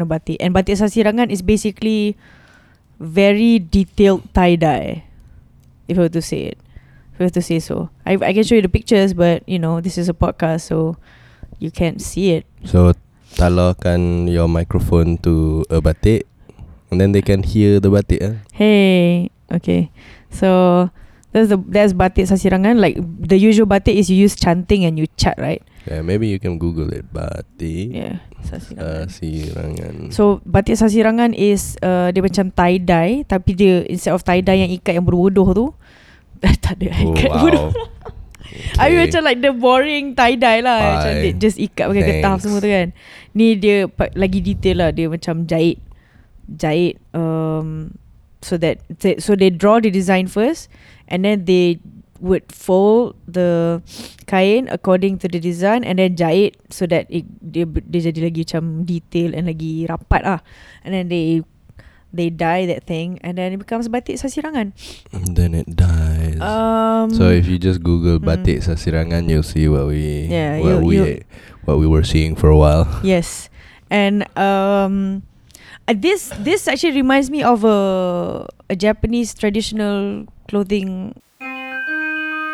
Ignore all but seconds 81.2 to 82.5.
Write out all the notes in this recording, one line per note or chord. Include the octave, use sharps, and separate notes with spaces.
C4 D#7
F#7
G6
D#4 G6
D#7
F#7
D#6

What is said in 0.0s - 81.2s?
of batik. And batik Sasirangan is basically very detailed tie dye, if I were to say it. If I were to say so, I I can show you the pictures, but you know this is a podcast, so you can't see it. So Talarkan your microphone to a batik And then they can hear the batik eh? Hey, okay, so that's the that's batik Sasirangan. Like the usual batik is you use chanting and you chat, right? Yeah, maybe you can Google it Batik Yeah, Sasirangan. Sirangan So batik Sasirangan is uh, dia macam tie dye, tapi dia instead of tie dye yang ikat yang berbodoh tu, tak ada Oh ikat bodoh. wow I mean Okay. macam like the boring tie dye lah Macam Fine. dia just ikat pakai getah Thanks. semua tu kan Ni dia lagi detail lah Dia macam jahit Jahit um, So that So they draw the design first And then they would fold the kain according to the design and then jahit so that it, dia, dia jadi lagi macam detail and lagi rapat lah and then they they dye that thing and then it becomes batik sasirangan then it dies. um, so if you just Google mm. batik sasirangan, you'll see what we Yeah, what you- we you- what we were seeing for a while. Yes, and um, uh, this this actually reminds me of a a Japanese traditional clothing